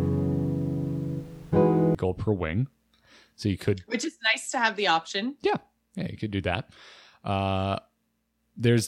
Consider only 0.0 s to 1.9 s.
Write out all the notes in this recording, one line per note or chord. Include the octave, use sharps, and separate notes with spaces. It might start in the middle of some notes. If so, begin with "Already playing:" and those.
Already playing: F#2 C#3 E3 B3
E3 G#3 D#4 F#4 B4